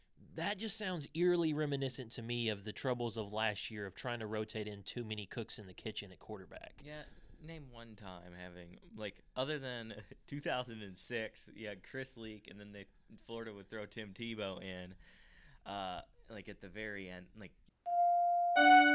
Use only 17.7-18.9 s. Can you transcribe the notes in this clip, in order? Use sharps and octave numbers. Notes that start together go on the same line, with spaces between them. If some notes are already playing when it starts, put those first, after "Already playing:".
F5
D4 D5 F#5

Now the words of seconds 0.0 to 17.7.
that just sounds eerily reminiscent to me of the troubles of last year of trying to rotate in too many cooks in the kitchen at quarterback. Yeah, name one time having like other than 2006, you had Chris Leak, and then they Florida would throw Tim Tebow in, uh, like at the very end, like